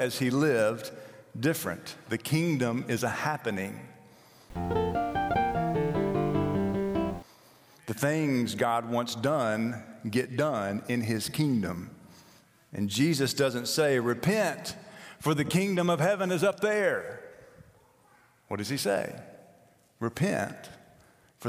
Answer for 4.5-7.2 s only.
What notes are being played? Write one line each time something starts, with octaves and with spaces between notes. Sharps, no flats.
F2
A#4
A#3 A4
D4 F5
F2 G5
F5
A#3 G5
E3 F5
D3 A4
G3 E4
D3 F4
G2 E4
G3
G3
F2 E4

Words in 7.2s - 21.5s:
The things God wants done get done in His kingdom. And Jesus doesn't say, Repent, for the kingdom of heaven is up there. What does He say? Repent for